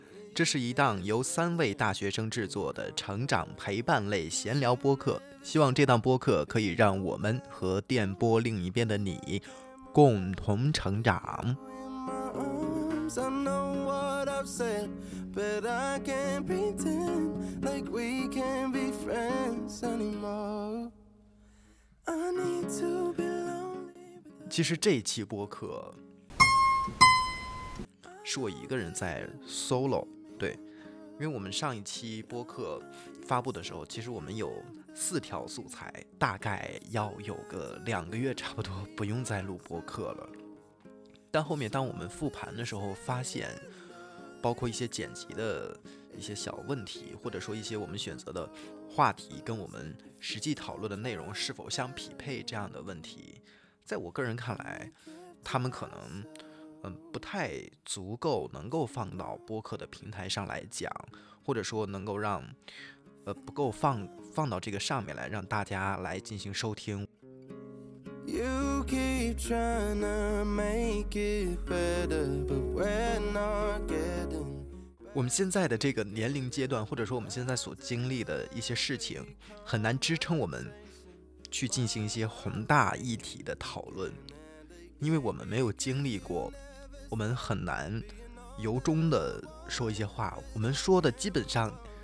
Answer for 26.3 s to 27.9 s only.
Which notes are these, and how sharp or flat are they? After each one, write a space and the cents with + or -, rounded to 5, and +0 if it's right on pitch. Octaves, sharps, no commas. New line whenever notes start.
C6 +40
C6 -40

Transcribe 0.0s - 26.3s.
这是一档由三位大学生制作的成长陪伴类闲聊播客。希望这档播客可以让我们和电波另一边的你共同成长。其实这一期播客